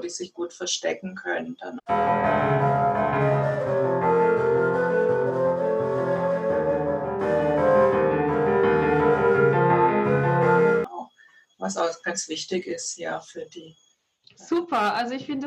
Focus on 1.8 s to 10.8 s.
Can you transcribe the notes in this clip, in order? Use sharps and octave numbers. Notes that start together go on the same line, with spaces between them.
E1 F5
E1
D2 E5
C#3
E1 F5
E1
D2 E5
C#3 E5
D#5
E1
D5
E1
C5
C3 C#5
F3
F2 A#4
A3
C3 A#4
F3
F2 B4
A3
C3 B4
F3 C#5
C5
F2
C#5
A3
C3
F3
F2
A3
D#2
D3
E1
G3
D#2 D5
D3
E1 C5
G3
D#2
D3
E1 A#4
G3
D#2
D3
E1
G3
C#3
F3
F2
G#3
C#3 B4
F3
F2 A#4
G#3